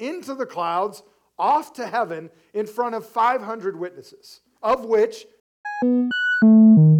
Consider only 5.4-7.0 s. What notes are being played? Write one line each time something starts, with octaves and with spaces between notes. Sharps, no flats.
G#5
B3
F#6
A3
D#3